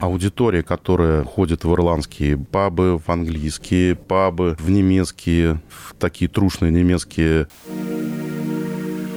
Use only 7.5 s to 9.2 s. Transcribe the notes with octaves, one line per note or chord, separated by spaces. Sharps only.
D#3 F#3 A#3 D#4 A#4